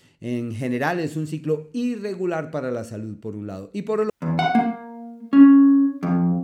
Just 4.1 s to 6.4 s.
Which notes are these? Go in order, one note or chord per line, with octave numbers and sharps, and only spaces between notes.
E2
F#5
A#3
C#4
F2